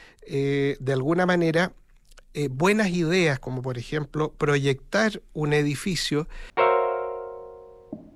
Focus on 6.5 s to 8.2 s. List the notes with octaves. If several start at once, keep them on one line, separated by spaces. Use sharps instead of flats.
F#4 A#4 C5 C#5 E5 F5